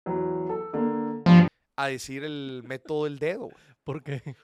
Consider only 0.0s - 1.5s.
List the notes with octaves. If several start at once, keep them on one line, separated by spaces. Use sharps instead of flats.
E2 F#3
A4
D3 A#3
G2 F3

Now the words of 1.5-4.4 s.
a decir el método del dedo. ¿Por qué?